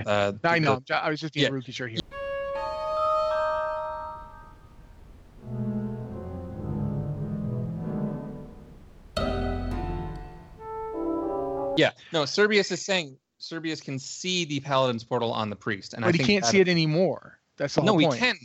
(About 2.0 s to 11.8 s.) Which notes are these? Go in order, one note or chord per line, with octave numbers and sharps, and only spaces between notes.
C#5
D#5 A5
D#6 E6
A#5 D6 G6
B2 G#3 A3
F2 F#3 C4
G1 C#2 G#2 D3 D#3 G#3
G#2 E3 G3 G#3
G#2 B2 E3
D3 D#3 F#3 G#3 A3 B3
F1 B3 G4 D#5 E5
D3 E3 F4
A4
G2 E4
E4
C#3 G4
C#4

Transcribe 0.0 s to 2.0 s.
uh, I the- know. I was just being yeah, rude because you're here.